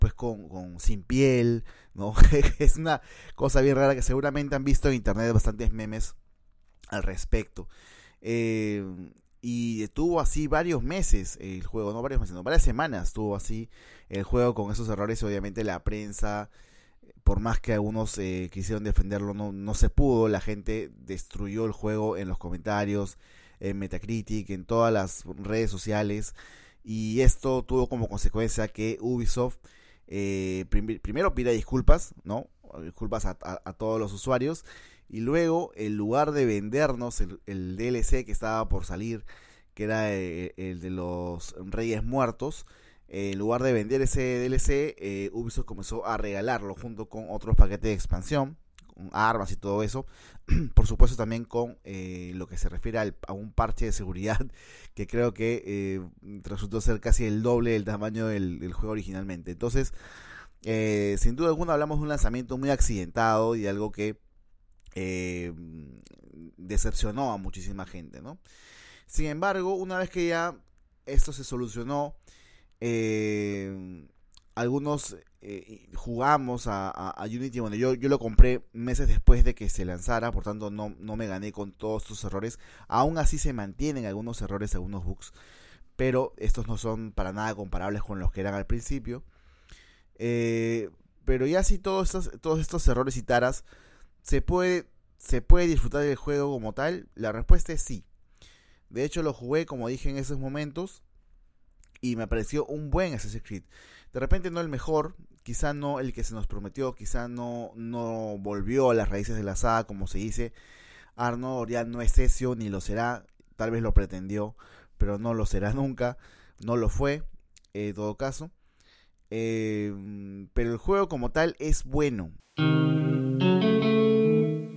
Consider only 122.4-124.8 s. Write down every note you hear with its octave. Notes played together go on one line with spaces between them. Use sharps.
C3 D#3
C3
C#3 F#3
A3
A3
D#3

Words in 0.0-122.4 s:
pues con, sin piel, ¿no? es una cosa bien rara que seguramente han visto en internet bastantes memes al respecto. Eh, y estuvo así varios meses el juego, no varios meses, no, varias semanas estuvo así el juego con esos errores. Obviamente la prensa, por más que algunos eh, quisieron defenderlo, no, no se pudo. La gente destruyó el juego en los comentarios, en Metacritic, en todas las redes sociales. Y esto tuvo como consecuencia que Ubisoft eh, primero pida disculpas, ¿no? Disculpas a, todos los usuarios y luego, en lugar de vendernos el, DLC que estaba por salir, que era eh, el, de los Reyes Muertos, en lugar de vender ese DLC, eh, Ubisoft comenzó a regalarlo junto con otros paquetes de expansión, armas y todo eso. por supuesto también con eh, lo que se refiere a un parche de seguridad que creo que resultó ser casi el doble del tamaño del, juego originalmente. Entonces, sin duda alguna hablamos de un lanzamiento muy accidentado y algo que eh, decepcionó a muchísima gente, ¿no? Sin embargo, una vez que ya esto se solucionó, eh, algunos eh, jugamos a, Unity, bueno, yo, yo lo compré meses después de que se lanzara, por tanto no, no me gané con todos estos errores, aún así se mantienen algunos errores, algunos bugs, pero estos no son para nada comparables con los que eran al principio. pero ya si todos estos, todos estos errores y taras ¿Se puede, ¿Se puede disfrutar del juego como tal? La respuesta es sí. De hecho, lo jugué, como dije en esos momentos, y me pareció un buen Assassin's Creed. De repente no el mejor, quizá no el que se nos prometió, quizá no, no volvió a las raíces de la saga, como se dice. Arno ya no es Ezio, ni lo será, tal vez lo pretendió, pero no lo será nunca, no lo fue, en todo caso. Eh, pero el juego como tal es bueno